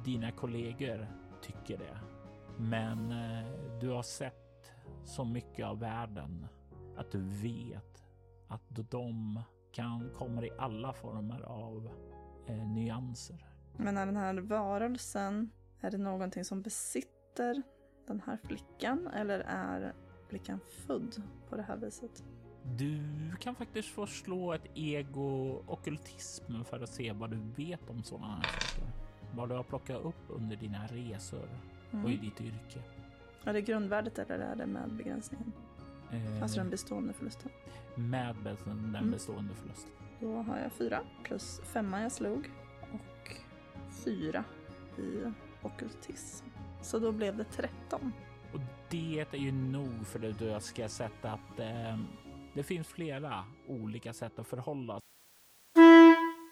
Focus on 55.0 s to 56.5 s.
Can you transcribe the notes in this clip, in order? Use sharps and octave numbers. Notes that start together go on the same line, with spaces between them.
E4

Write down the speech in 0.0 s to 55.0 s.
dina kollegor tycker det. Men eh, du har sett så mycket av världen att du vet att de kan kommer i alla former av eh, nyanser. Men är den här varelsen, är det någonting som besitter den här flickan eller är flickan född på det här viset? Du kan faktiskt få slå ett ego-ockultism för att se vad du vet om sådana här saker. Vad du har plockat upp under dina resor och i Mm. ditt yrke. Är det grundvärdet eller är det med begränsningen? Eh, Alltså den bestående förlusten. med den Mm. bestående förlusten. Då har jag fyra plus femma jag slog och fyra i ockultism. Så då blev det 13. Och det är ju nog för det du ska sätta att eh, det finns flera olika sätt att förhålla